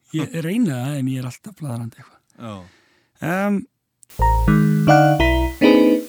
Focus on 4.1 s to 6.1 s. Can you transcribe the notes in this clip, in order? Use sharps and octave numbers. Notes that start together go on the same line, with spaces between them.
A1 A#5
D#3 G#3
D3 D#4 D5 F5 F#5 F#6
B1 E4 A#5 B6
A#3 C4 D4 D#4 G#4 B4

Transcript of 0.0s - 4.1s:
ég reyna það en ég er alltaf bladrandi eitthvað um,